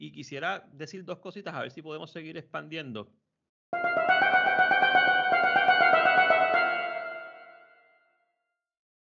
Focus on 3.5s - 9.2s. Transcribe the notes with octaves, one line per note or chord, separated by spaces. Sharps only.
F5
F5
E5
F#5
G5
F#5
G5
F#5
G5
G5
F#5
F#5
F5
F#5
G5
F#5
F5
E5
F#5
F#5
E5
F5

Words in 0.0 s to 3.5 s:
y quisiera decir dos cositas, a ver si podemos seguir expandiendo